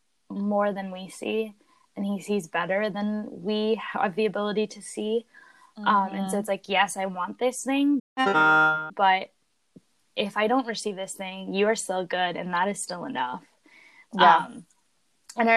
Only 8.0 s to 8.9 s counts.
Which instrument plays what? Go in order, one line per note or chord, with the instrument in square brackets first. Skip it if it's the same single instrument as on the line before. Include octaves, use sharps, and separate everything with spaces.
[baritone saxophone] C4
G3
D#3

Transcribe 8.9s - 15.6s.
but if I don't receive this thing, you are still good, and that is still enough. Yeah. Um, and I